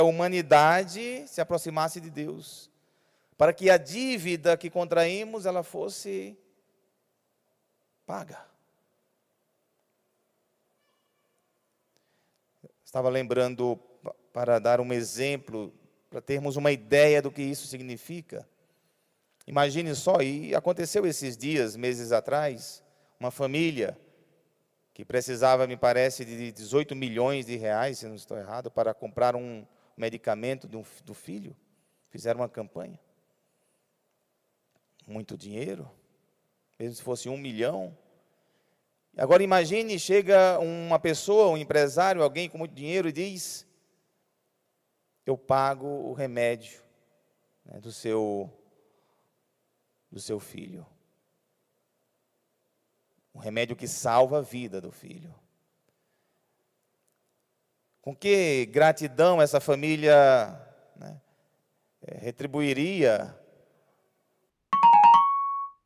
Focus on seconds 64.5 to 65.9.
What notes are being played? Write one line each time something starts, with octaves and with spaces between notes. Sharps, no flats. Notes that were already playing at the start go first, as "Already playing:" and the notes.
C#6
A#5
G#5
A#5
C#6